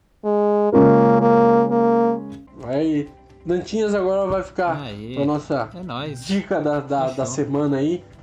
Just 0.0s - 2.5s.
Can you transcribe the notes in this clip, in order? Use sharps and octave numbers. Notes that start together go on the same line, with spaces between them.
G#3
C#3 G#3 A#3 C#4 F4 A#4
A#3
A#3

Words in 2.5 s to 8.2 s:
Vai Dantinhas agora vai ficar Aí. pra nossa É nóis. dica da, da, da semana aí